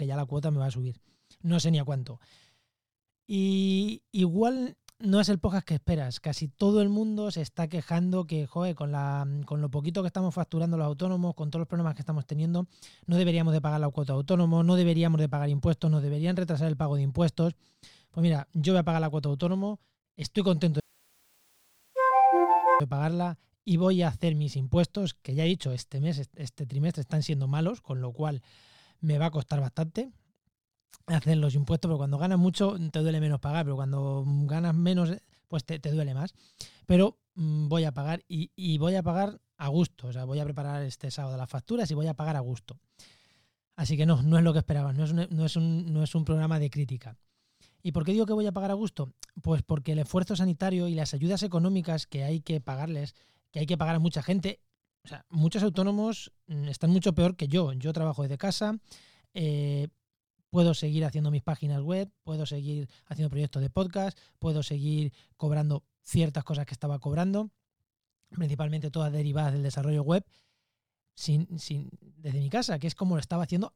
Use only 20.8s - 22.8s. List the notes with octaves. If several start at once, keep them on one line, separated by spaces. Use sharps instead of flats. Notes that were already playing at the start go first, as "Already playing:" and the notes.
C5
G5
F4
A5
C5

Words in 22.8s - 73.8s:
de pagarla y voy a hacer mis impuestos, que ya he dicho, este mes, este trimestre están siendo malos, con lo cual me va a costar bastante hacer los impuestos, pero cuando ganas mucho te duele menos pagar, pero cuando ganas menos pues te, duele más. Pero mm, voy a pagar y, voy a pagar a gusto. O sea, voy a preparar este sábado las facturas y voy a pagar a gusto. Así que no, no es lo que esperaba, no es un, no es no es un programa de crítica. ¿Y por qué digo que voy a pagar a gusto? Pues porque el esfuerzo sanitario y las ayudas económicas que hay que pagarles, que hay que pagar a mucha gente, o sea, muchos autónomos mm, están mucho peor que yo. Yo trabajo desde casa, eh, puedo seguir haciendo mis páginas web, puedo seguir haciendo proyectos de podcast, puedo seguir cobrando ciertas cosas que estaba cobrando, principalmente todas derivadas del desarrollo web, sin, sin, desde mi casa, que es como lo estaba haciendo